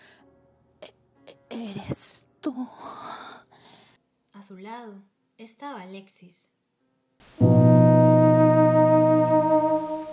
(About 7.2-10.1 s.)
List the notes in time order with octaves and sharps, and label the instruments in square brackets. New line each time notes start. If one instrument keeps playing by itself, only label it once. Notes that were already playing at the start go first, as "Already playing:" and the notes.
[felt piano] B2 F3 [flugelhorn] D#4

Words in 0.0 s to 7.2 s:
Eres tú. A su lado estaba Alexis.